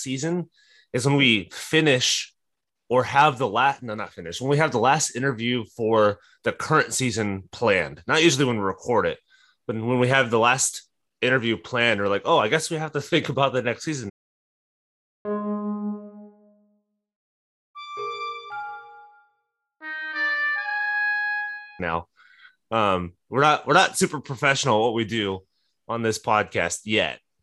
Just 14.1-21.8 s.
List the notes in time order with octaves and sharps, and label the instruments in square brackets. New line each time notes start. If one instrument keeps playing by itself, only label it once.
[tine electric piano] G#3
[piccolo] D6
[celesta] G#4 A#4
G#5 F6
[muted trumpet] D#4
D5
G#5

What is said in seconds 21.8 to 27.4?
now. Um, we're not we're not super professional what we do on this podcast yet,